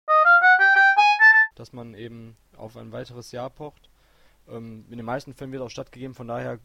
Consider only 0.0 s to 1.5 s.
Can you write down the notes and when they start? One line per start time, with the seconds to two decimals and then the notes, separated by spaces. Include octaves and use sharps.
0.09 D#5
0.25 F5
0.42 F#5
0.59 G5
0.76 G5
0.98 G#5
1.20 A5
1.33 A5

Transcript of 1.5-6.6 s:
dass man eben auf ein weiteres Jahr pocht. Ähm, in den meisten Fällen wird auch stattgegeben, von daher